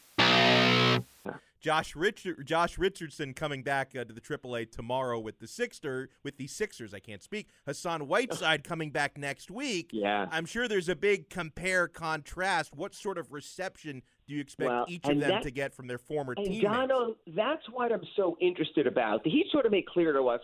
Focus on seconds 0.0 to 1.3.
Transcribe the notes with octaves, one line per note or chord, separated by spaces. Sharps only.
B1